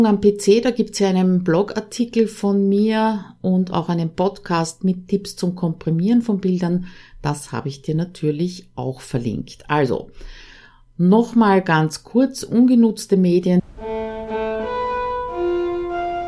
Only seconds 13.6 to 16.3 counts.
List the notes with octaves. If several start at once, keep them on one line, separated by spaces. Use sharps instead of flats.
A3
A3
B4
F4
F5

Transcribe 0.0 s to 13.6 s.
am PC, da gibt's ja einen Blogartikel von mir und auch einen Podcast mit Tipps zum Komprimieren von Bildern. Das habe ich dir natürlich auch verlinkt. Also, Nochmal ganz kurz, ungenutzte Medien,